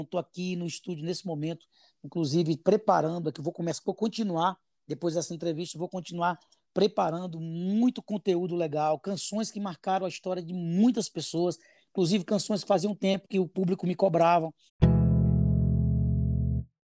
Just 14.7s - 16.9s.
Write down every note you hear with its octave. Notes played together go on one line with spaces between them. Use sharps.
D2 B2 E3 G#3